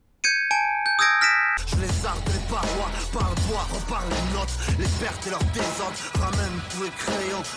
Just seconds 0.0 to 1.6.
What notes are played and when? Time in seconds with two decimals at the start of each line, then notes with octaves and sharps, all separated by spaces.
0.24 G6 G#6 C#7 D#7
0.51 G#5 A5 D7
0.86 G6
0.99 D#6 E6 G6 G#6 A#6 D7
1.21 F6 A#6 B6 D7 E7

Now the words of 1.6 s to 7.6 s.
Je les arde les parois, parle bois, reparle les notes. Les pertes et leurs désordres, ramène tous les crayons.